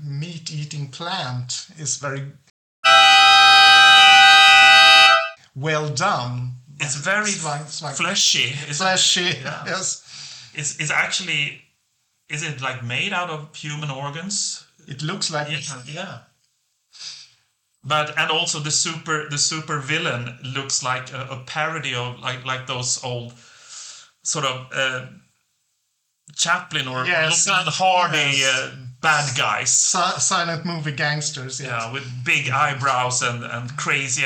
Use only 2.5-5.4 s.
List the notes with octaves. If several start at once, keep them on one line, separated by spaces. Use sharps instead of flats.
E5 G5 D#6 E6 F#6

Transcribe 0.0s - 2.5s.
meat-eating plant, is very